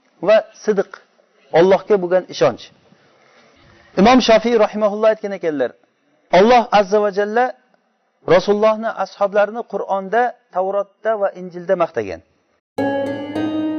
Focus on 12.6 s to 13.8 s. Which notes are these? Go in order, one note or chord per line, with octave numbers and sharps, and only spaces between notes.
C#4
D4
D#4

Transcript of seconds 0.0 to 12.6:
va sidiq ollohga bo'lgan ishonch. Imom shofiy rahimaulloh aytgan ekanlar olloh azza va jalla rasulullohni ashoblarini qur'onda tavrotda va injilda maqtagan.